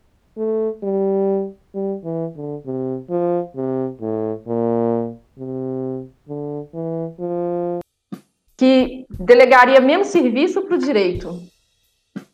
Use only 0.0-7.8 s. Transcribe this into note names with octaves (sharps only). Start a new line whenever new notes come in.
A3
G3
G3
E3
D3
C3
F3
C3
A2
A#2
C3
D3
E3
F3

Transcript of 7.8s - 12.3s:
que delegaria menos serviço para o direito.